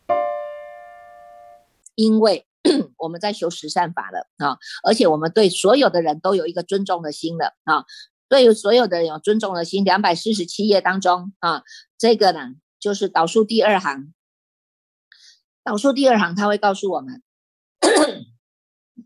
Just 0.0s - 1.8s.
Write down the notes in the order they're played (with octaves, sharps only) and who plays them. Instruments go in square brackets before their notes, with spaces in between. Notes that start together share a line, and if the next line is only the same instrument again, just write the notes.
[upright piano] D5 F5 C6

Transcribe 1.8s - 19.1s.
因为我们在修十善法了啊，而且我们对所有的人都有一个尊重的心了啊，对所有的人有尊重的心。两百四十七页当中啊，这个呢就是导数第二行，导数第二行他会告诉我们